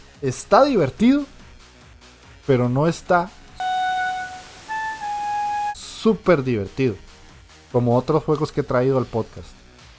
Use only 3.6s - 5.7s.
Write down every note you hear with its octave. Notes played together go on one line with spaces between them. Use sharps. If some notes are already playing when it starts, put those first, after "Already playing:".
Already playing: F#5
A5
G#5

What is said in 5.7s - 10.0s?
súper divertido. Como otros juegos que he traído al podcast,